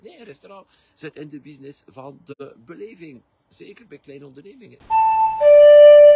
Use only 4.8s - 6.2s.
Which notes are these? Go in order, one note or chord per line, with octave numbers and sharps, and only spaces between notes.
A5
D5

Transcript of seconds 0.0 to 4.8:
Nee, een restaurant zit in de business van de beleving. Zeker bij kleine ondernemingen.